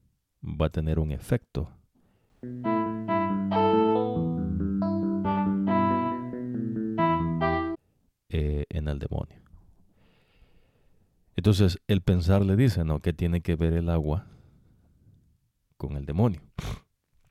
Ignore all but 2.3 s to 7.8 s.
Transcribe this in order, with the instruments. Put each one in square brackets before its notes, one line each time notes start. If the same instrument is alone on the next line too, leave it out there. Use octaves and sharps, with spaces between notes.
[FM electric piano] B2
[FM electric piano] A2 [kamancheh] E4
[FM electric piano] A2
[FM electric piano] G2 [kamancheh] E4
[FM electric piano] G2
[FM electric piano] E4 [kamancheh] A4
[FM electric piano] A2
B3
E2
G2
G2
E4
G2
[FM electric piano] G2 [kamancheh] D4
[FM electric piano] G2
[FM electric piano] B2 [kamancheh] E4
[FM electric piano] B2
B2
B2
A2
A2
[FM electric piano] E2 [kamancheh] E4
[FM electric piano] E2
[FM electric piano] E4 [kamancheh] G4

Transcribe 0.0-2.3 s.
va a tener un efecto